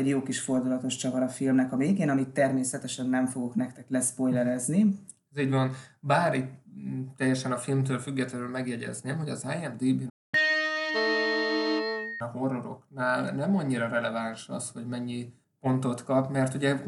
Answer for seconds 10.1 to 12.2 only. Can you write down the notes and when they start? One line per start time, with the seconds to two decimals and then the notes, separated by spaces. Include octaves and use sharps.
10.34 D#4 A#6
10.95 A3